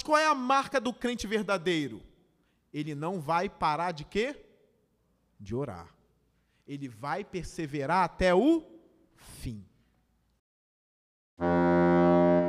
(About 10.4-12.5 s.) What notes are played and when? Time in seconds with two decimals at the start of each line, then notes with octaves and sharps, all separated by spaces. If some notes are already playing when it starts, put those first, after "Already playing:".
11.40 F2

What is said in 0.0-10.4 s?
qual é a marca do crente verdadeiro? Ele não vai parar de quê? de orar. Ele vai perseverar até o fim.